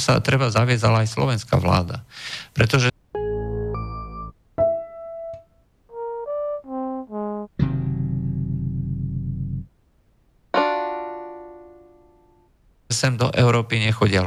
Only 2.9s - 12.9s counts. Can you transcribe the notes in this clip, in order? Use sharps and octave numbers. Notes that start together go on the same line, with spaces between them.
A1 G#4
D6
E5
A#4
D5
C4
G#3
F#1 C3 D#3 F#3
D4 F4 F#4